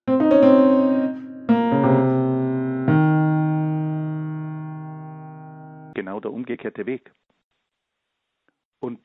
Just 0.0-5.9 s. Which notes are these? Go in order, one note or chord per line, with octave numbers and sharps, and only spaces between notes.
C4
D#4
C#4
C4
A#3
C#3
C3
D#3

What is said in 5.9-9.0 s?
genau der umgekehrte Weg. Und